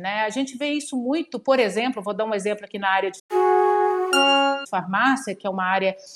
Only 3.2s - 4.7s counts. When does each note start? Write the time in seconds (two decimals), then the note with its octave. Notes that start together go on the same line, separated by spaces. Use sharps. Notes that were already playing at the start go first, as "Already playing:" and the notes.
3.32 F#4 G#4
4.13 C#4 F6